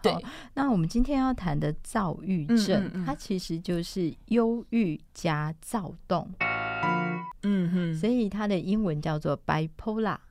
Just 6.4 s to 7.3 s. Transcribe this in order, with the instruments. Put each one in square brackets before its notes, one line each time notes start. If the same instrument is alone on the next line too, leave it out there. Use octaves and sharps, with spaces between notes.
[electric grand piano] A1 [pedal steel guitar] F#4 [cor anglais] F5
[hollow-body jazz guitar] D3 F3 A#3 [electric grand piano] B5